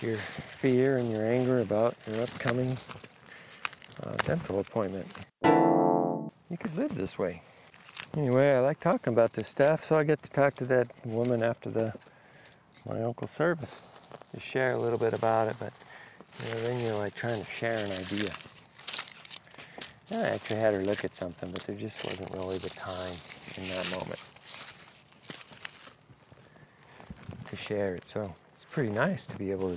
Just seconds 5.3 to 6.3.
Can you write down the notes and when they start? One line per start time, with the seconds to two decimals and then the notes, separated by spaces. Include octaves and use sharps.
5.44 F2 D3 E3 A3 E4 A#4